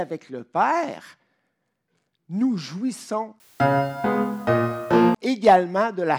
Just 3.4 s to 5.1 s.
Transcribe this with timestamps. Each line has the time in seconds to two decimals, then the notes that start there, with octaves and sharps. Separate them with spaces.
3.60 C#3 F5
4.04 G#3 B3
4.47 A#2 D#5
4.91 F3 A#3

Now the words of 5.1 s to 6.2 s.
également de la